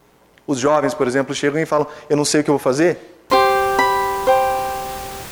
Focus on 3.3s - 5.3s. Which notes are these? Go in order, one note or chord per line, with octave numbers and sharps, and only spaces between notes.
G4 C5 C6
B5
G4 C5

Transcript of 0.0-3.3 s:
Os jovens, por exemplo, chegam e falam: Eu não sei o que eu vou fazer,